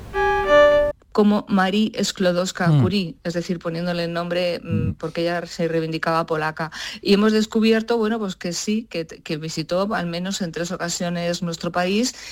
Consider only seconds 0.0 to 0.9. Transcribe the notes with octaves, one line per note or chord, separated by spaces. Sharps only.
G4 G#5
D4 D5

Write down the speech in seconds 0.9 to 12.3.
como Marie Sklodowska Mm. Es decir, poniéndole el nombre mm, porque ella se reivindicaba polaca. Y hemos descubierto, bueno, pues que sí, que, que visitó al menos en tres ocasiones nuestro país